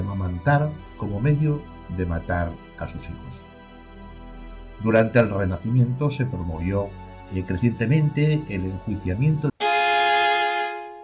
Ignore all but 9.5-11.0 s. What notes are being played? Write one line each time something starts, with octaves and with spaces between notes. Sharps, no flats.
F4 G#4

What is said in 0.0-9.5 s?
amamantar como medio de matar a sus hijos. Durante el Renacimiento se promovió crecientemente el enjuiciamiento